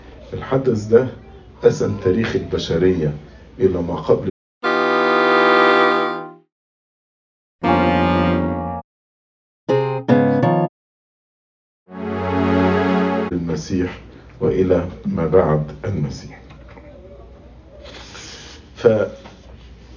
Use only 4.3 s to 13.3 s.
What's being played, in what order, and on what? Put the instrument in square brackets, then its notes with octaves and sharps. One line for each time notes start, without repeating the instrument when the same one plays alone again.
[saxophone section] E3 B3 D#4 F4 G4
[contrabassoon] G1 [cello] F2 [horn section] F3 [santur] A#3 C#4
[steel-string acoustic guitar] C3 C4 G#4
G#2 C#3 B3
D#3 F3 C#5
[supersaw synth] F#2 F#3 A3 C#4 G#4